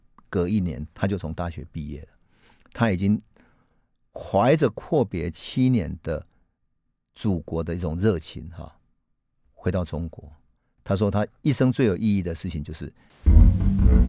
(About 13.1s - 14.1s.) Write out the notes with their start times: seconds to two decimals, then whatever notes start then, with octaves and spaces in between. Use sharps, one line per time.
13.26 F1 D#2
13.39 G2 F3
13.60 G2 C#3
13.79 E1 B1
13.92 F3 B3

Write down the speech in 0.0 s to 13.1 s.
隔一年，他就从大学毕业了。他已经怀着阔别七年的祖国的一种热情，哈，回到中国。他说，他一生最有意义的事情，就是